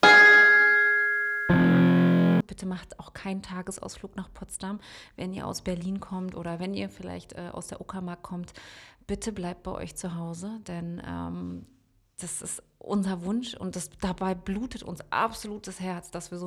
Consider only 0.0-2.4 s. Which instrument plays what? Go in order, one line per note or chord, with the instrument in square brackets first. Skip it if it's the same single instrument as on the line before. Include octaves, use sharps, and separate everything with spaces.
[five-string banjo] G#4 [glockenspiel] F6 G#6 C7
[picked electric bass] C3 F3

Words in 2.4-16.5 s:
Bitte macht auch keinen Tagesausflug nach Potsdam, wenn ihr aus Berlin kommt oder wenn ihr vielleicht äh, aus der Uckermark kommt. Bitte bleibt bei euch zu Hause, denn ähm, das ist unser Wunsch und das, dabei blutet uns absolut das Herz, dass wir so